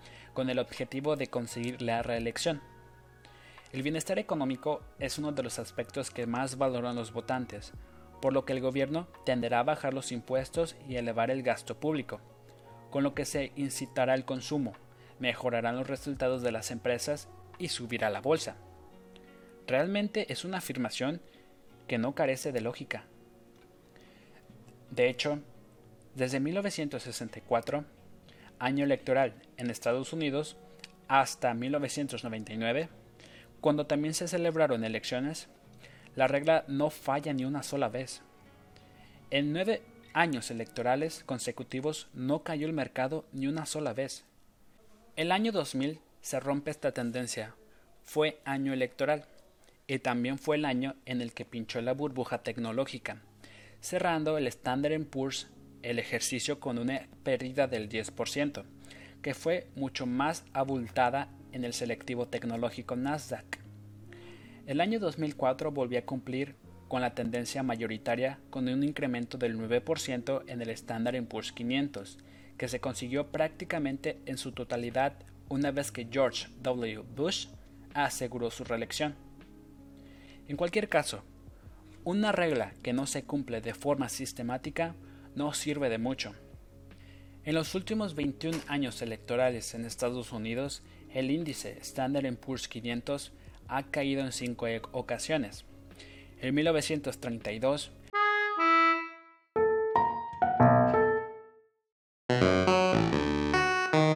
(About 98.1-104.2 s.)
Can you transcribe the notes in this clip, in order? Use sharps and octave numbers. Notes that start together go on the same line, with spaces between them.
G#4
E4
A4
A#5
F#5
B1
A4
B2
F#2
F#3
A1
D2
F#4
D#3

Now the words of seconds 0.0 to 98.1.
con el objetivo de conseguir la reelección. El bienestar económico es uno de los aspectos que más valoran los votantes, por lo que el gobierno tenderá a bajar los impuestos y elevar el gasto público, con lo que se incitará el consumo, mejorarán los resultados de las empresas y subirá la bolsa. Realmente es una afirmación que no carece de lógica. De hecho, desde 1964, año electoral en Estados Unidos hasta 1999, cuando también se celebraron elecciones, la regla no falla ni una sola vez. En nueve años electorales consecutivos no cayó el mercado ni una sola vez. El año 2000 se rompe esta tendencia. Fue año electoral y también fue el año en el que pinchó la burbuja tecnológica, cerrando el Standard Poor's el ejercicio con una pérdida del 10%, que fue mucho más abultada en el selectivo tecnológico Nasdaq. El año 2004 volvió a cumplir con la tendencia mayoritaria con un incremento del 9% en el Standard Poor's 500, que se consiguió prácticamente en su totalidad una vez que George W. Bush aseguró su reelección. En cualquier caso, una regla que no se cumple de forma sistemática no sirve de mucho. En los últimos 21 años electorales en Estados Unidos, el índice Standard Poor's 500 ha caído en cinco ocasiones. En 1932,